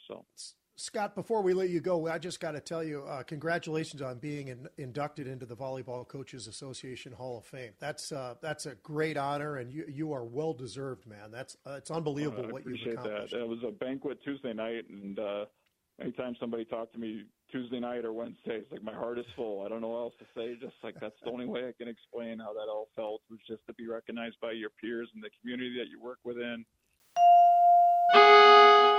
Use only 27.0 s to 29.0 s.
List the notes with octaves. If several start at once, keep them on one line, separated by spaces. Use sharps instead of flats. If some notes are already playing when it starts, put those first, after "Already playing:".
F5
G#4 F#5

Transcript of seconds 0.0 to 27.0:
So. Scott, before we let you go, I just got to tell you, uh, congratulations on being in, inducted into the Volleyball Coaches Association Hall of Fame. That's uh, that's a great honor, and you you are well deserved, man. That's uh, it's unbelievable what you've accomplished. That. It was a banquet Tuesday night, and uh, anytime somebody talked to me Tuesday night or Wednesday. It's like my heart is full. I don't know what else to say. Just like that's the only way I can explain how that all felt was just to be recognized by your peers and the community that you work within.